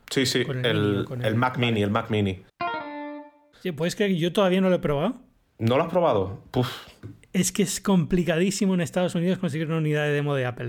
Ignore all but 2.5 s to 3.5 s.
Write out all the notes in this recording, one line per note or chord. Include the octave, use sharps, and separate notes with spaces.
F4
A#4
D#4
D4